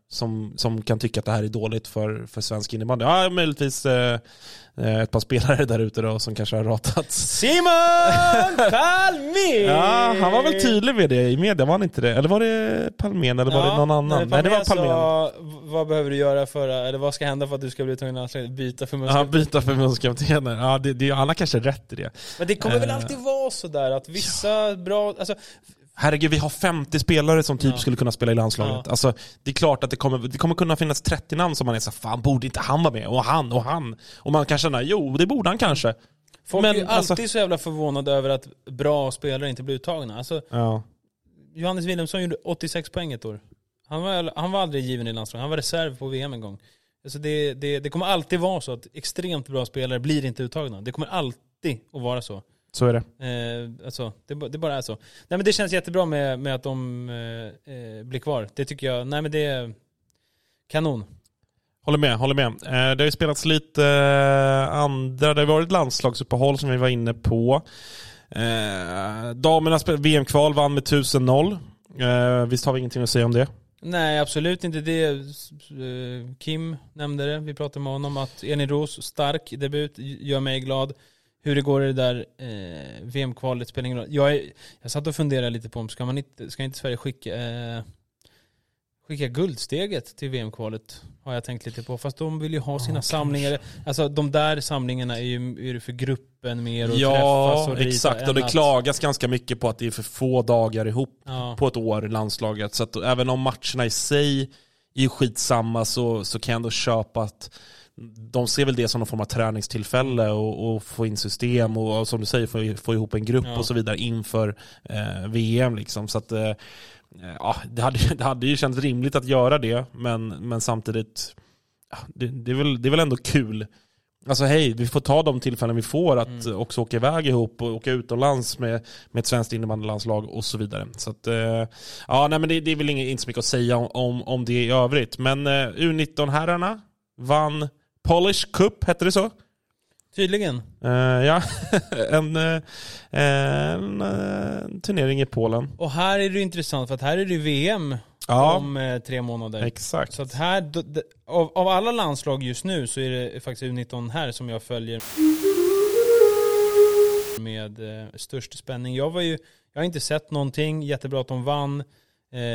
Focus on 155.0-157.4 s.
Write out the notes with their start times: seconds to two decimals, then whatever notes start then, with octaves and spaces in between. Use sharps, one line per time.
155.17 D#4
155.43 G4
155.56 F4
155.68 G4
155.81 G#4
155.94 A#4
156.07 A#4
156.21 G#4